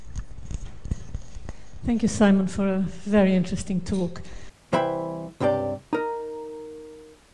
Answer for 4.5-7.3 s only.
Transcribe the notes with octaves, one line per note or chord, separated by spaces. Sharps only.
C2 E3 C5 E5 G5 B5
C#2 G2 C3 G4 D5
D#4 A#4